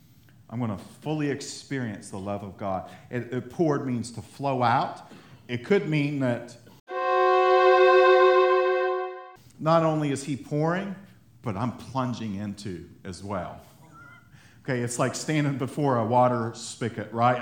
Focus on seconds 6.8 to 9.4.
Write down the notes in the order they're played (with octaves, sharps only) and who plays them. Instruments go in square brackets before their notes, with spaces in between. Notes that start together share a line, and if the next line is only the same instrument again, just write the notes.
[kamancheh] F#4 C5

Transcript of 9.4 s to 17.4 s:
not only is He pouring, but I'm plunging into as well. Okay, it's like standing before a water spigot, right?